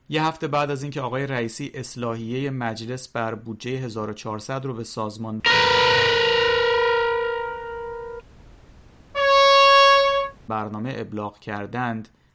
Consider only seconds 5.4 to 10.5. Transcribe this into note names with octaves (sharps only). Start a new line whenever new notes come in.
A#4 B4
C#5